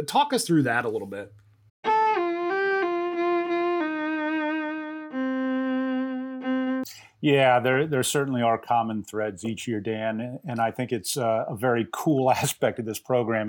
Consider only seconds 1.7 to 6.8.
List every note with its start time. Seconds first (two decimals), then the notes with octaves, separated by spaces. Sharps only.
1.85 A4
2.17 F4
2.50 G4
2.83 F4
3.16 F4
3.49 F4
3.81 D#4
5.12 C4
6.42 C4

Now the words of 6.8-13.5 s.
Yeah, there there certainly are common threads each year, Dan, and I think it's uh, a very cool aspect of this program.